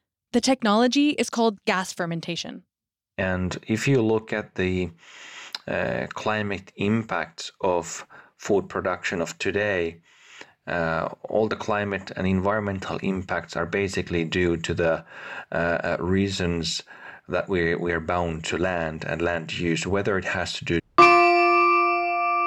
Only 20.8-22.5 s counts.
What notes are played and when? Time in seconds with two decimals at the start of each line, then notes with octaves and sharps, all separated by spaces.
20.98 F4 D6 D7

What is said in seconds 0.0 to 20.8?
The technology is called gas fermentation. And if you look at the uh, climate impacts of food production of today, uh, all the climate and environmental impacts are basically due to the uh, uh, reasons that we we are bound to land and land use, whether it has to do